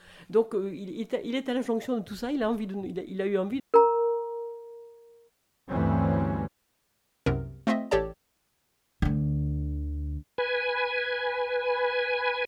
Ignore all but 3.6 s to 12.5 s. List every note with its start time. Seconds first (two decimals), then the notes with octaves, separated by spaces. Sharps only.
3.74 A#4 A#5
5.68 D2 G2 E3 G3 C4 C#4
7.26 C2 F#2 C3 B3 A#4
7.67 A3 C4 F4 D#5 E5
7.91 A1 G4 A4 C#5 D5 A5
9.02 D2 D3
10.38 B4 G#5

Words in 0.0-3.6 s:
Donc euh, il, est, à la jonction de tout ça, il a, envie de, il a, eu envie